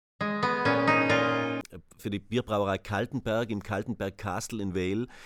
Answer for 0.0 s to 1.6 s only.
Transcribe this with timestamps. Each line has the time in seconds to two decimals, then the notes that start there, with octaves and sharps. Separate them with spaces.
0.21 G#3
0.43 B3
0.65 A#2 C#4
0.87 D#4
1.09 A#2 F4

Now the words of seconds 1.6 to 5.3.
für die Bierbrauerei Kaltenberg im Kaltenberg Castle in Vail.